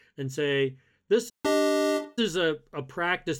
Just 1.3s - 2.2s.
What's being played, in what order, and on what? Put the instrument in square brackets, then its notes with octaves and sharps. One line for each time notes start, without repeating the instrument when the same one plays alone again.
[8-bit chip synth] D4 G4 D#5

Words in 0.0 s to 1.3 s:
and say, "This